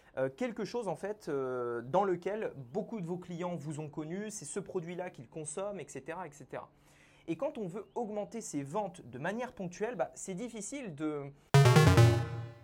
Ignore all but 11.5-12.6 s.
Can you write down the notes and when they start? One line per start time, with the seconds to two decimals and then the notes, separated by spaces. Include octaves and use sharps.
11.54 C#3
11.65 B2
11.76 D#3
11.87 F#2
11.97 A#2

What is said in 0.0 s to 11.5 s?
euh, quelque chose en fait euh, dans lequel beaucoup de vos clients vous ont connu, c'est ce produit-là qu'ils consomment, etc., etc. Et quand on veut augmenter ses ventes de manière ponctuelle, bah, c'est difficile de,